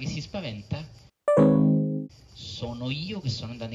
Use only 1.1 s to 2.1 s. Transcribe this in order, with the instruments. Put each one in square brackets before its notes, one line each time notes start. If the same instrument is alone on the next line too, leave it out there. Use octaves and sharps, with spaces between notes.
[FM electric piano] D5
D#3 G#3 C4 B4 C#5